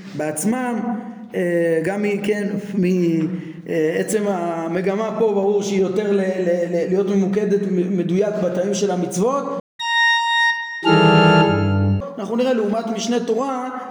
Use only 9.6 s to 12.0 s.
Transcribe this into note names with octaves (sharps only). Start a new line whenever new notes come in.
A#5 A#6
D#3 E3 G3 G#4 A4 F6
G2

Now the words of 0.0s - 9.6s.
בעצמם, אה, גם כן, מעצם המגמה פה ברור שהיא יותר להיות ממוקדת מדויק בתאים של המצוות,